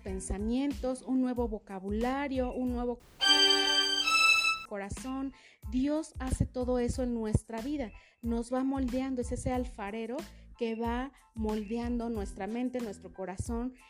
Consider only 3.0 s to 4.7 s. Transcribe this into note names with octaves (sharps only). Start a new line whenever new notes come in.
D4 G4 G6
G6
E6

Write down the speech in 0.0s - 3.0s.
pensamientos, un nuevo vocabulario, un nuevo